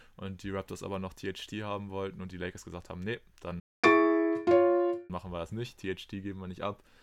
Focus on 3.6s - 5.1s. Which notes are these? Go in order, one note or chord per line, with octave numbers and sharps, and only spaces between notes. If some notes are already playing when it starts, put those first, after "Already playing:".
E4 G#4 C#6 A6 D7
F4 C#5